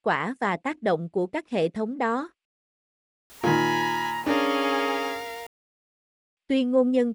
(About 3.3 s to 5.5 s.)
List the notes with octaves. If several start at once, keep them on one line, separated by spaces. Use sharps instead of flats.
A#2 D#3 G#5 A#5 B5
C#4 D4 G#4 A#4 F5